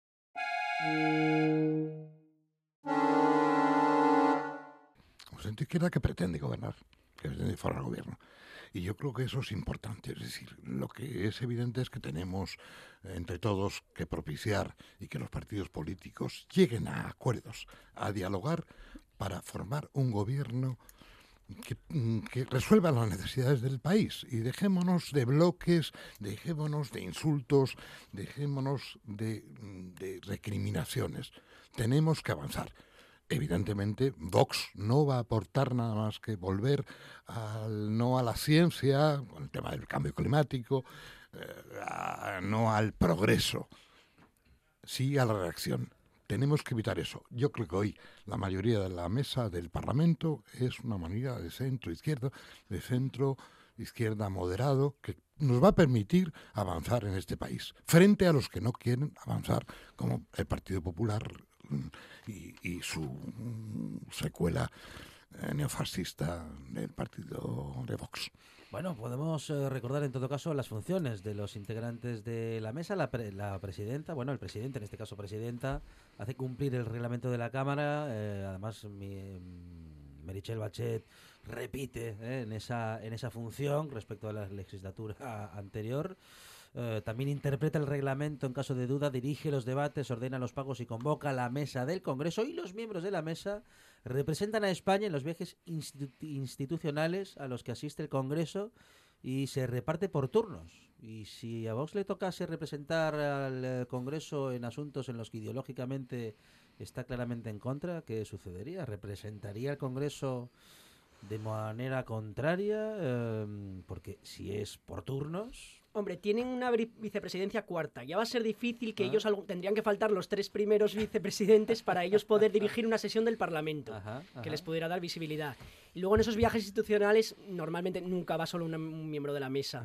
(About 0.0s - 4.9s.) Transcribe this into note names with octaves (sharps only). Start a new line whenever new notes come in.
F5 F#5 G#5
D#3
D3 D#3 C#4 D4